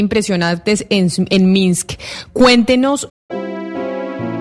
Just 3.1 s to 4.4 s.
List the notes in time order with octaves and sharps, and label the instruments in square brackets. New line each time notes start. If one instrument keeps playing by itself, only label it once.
[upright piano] G3 C4 F4 C5 F5 [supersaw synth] E4
[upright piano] G3 C4 F4 C5 F5 [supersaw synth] C#4
[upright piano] A#2 F3 A#3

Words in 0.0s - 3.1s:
impresionantes en, en Minsk, cuéntenos